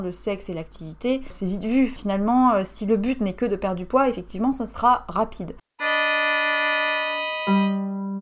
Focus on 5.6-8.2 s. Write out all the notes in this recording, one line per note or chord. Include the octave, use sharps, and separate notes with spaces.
D4 D#5 B5
G3